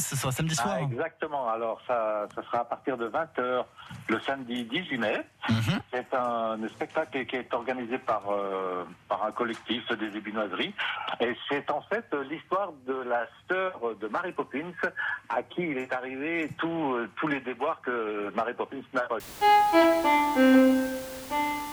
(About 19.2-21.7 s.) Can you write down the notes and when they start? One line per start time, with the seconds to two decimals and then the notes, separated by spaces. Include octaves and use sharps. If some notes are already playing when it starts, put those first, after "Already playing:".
19.41 G#4
19.73 E4
20.04 D4
20.36 C4
21.30 D4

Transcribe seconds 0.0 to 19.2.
ce sera samedi soir. Ah, exactement. Alors ça, ça sera à partir de 20h le samedi 18 mai. Mhm. C'est un spectacle qui est organisé par euh, par un collectif des ébinoiseries et c'est en fait euh, l'histoire de la sœur de Mary Poppins à qui il est arrivé tout, euh, tous les déboires que Mary Poppins n'a pas